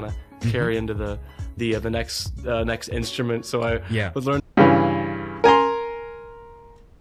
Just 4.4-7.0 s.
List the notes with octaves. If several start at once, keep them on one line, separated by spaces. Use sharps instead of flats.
G2 C#3 E3
A#4 G#5 A#5 C6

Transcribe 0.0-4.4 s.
of mm-hmm. carry into the the uh, the next uh, next instrument. So I yeah. would learn